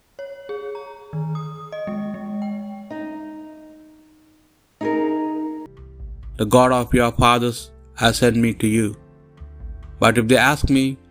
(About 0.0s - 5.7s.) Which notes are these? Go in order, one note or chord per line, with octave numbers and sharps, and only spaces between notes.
C#5
G#4
A#5
D#3
D#6
D#5
G#3
G#3
G5
D#4
D#4 G#4 A#4